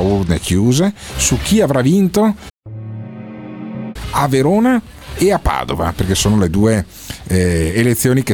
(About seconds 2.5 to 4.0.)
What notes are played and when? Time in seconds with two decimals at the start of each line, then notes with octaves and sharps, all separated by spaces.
2.66 A2 F#3 A3 C4 D#4
3.02 C3
3.38 C3
3.75 C3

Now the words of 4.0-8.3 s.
a Verona e a Padova, perché sono le due eh, elezioni che